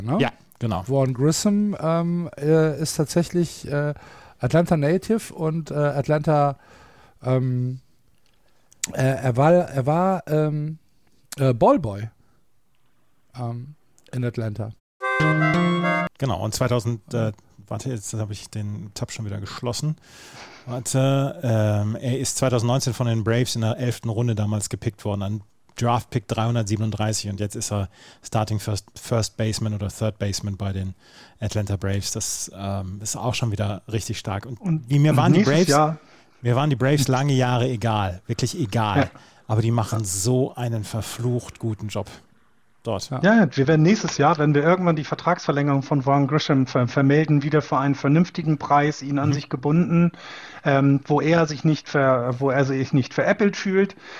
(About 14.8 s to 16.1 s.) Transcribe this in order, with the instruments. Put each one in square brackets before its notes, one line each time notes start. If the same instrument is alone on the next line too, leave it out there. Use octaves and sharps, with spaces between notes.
[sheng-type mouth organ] G4 C5
[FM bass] D#3
[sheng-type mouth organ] E5 F5
[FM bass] F3 [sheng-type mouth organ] C#6
[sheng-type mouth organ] D#4 C#5 F5